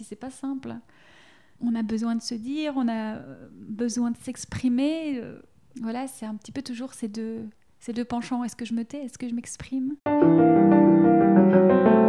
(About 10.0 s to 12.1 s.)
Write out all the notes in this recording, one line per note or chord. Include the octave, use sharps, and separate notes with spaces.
D4
E3
A#3
G3
D4
E3
A#3
G3
F#3
F#3
C4
A3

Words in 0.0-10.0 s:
c'est pas simple. On a besoin de se dire, on a euh, besoin de s'exprimer. Euh, voilà, c'est un petit peu toujours ces deux, ces deux penchants. Est-ce que je me tais? Est-ce que je m'exprime?